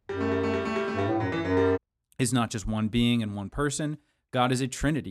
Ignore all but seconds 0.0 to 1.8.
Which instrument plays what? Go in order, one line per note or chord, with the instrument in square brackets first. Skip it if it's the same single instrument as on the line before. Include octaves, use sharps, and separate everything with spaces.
[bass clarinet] F#2 [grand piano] G3
[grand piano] A3
G3
A3
G3
A3
G3
A3
[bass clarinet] G2
[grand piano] G3
[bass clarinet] A2
[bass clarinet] F#2 [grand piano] F#3
[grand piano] E3
[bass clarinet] F#2
[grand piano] F#3
G3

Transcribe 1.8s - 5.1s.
is not just one being and one person. God is a trinity.